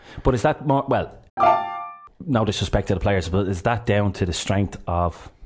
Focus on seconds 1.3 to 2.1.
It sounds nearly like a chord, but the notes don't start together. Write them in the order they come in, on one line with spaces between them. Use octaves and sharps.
G5 D6 F5 A5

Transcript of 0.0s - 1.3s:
But is that more well?